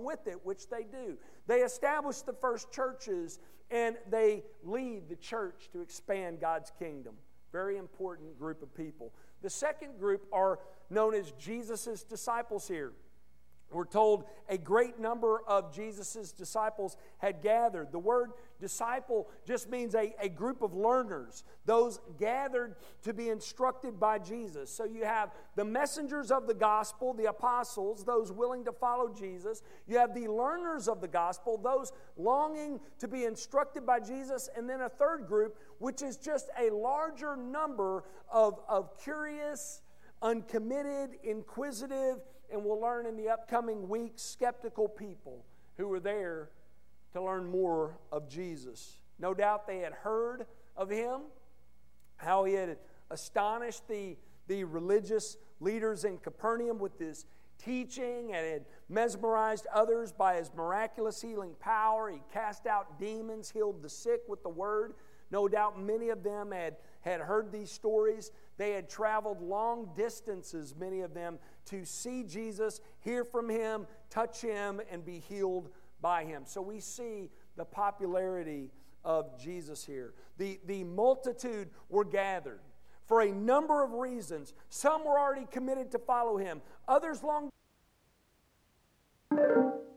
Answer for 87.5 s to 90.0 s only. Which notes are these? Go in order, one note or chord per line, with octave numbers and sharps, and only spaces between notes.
D4
D5
C5
A#4
C4